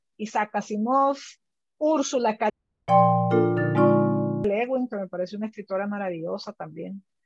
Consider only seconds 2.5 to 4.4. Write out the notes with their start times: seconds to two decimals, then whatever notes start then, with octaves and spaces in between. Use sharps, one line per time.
2.88 A#2 F3 D5 G5 C6
3.30 A#3 D4 F4 A4 A#4
3.57 A#2 D3 D#4 A6
3.75 G#3 C4 D#4 F4 D5 C#6